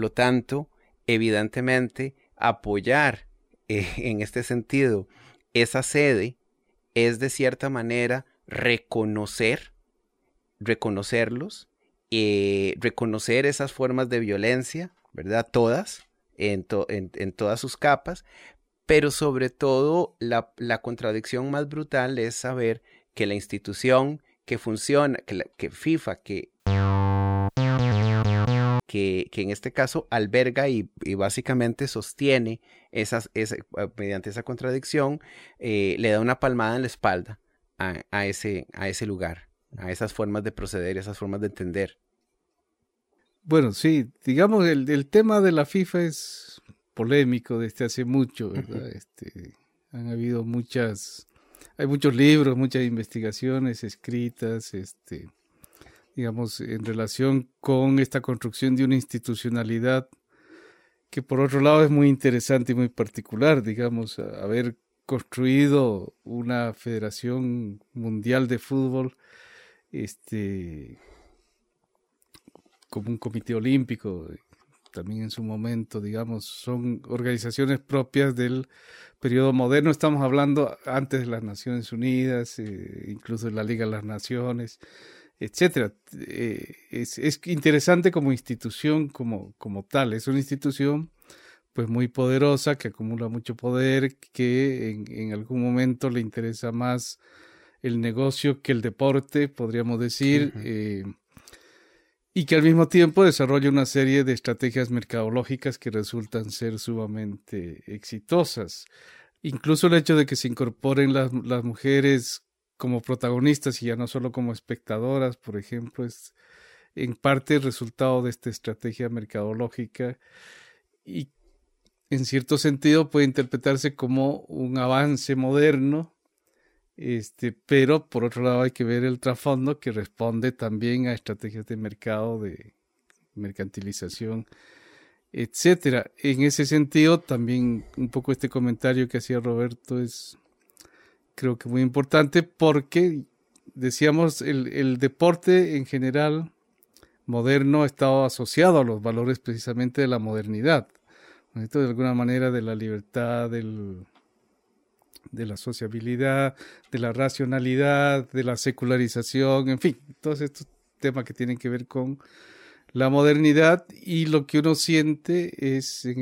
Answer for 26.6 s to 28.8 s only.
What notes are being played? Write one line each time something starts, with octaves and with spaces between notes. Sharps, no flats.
G2
C3
B2
G#2
A2
G#2
B2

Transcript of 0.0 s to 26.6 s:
lo tanto, evidentemente, apoyar en este sentido esa sede es de cierta manera reconocer, reconocerlos, eh, reconocer esas formas de violencia, ¿verdad? Todas, en, en, todas sus capas, pero sobre todo la, contradicción más brutal es saber que la institución que funciona, que, FIFA, que,